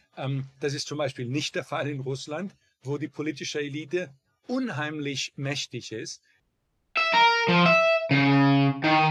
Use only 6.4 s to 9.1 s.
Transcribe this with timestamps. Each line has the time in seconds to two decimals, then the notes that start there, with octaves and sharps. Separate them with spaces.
6.97 E5
7.14 A#4
7.48 F3
7.66 E5
8.11 C#3
8.84 D#3